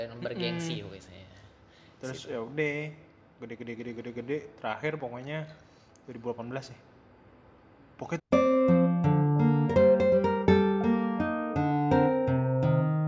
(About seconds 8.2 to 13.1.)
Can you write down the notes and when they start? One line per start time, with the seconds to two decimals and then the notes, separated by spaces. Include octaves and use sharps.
8.32 C4 D5
8.68 F3
9.04 D3
9.39 A#3
9.69 A#4
9.76 G3 C5
10.00 C5
10.12 G3
10.24 A#4
10.48 G3 A4
10.84 A#3
11.20 D#4
11.56 D3
11.91 C4 A#4
12.27 C3
12.63 D#3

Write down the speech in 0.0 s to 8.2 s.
yang bergengsi biasanya. terus ya udah gede gede gede gede gede terakhir pokoknya 2018 ya pokoknya